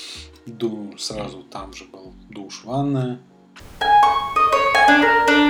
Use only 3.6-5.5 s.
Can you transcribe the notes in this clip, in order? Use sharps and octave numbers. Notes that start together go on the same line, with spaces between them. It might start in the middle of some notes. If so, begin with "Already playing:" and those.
G#5
C#6
D#5
C#5
G#5
D4
A#4
D4